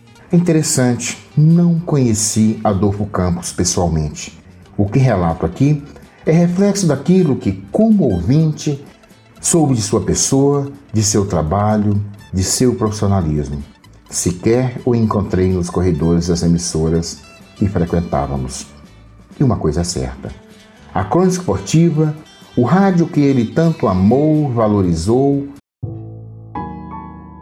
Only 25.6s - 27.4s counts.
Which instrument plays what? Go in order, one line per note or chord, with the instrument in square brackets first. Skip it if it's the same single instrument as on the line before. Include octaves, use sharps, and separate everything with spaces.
[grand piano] A1 A2 E3
D#2 D#3 F#3 G#5 B5
A5 C#6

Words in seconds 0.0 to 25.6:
É interessante, não conheci Adolfo Campos pessoalmente. O que relato aqui é reflexo daquilo que, como ouvinte, soube de sua pessoa, de seu trabalho, de seu profissionalismo. Sequer o encontrei nos corredores das emissoras que frequentávamos. E uma coisa é certa: a crônica esportiva o rádio que ele tanto amou, valorizou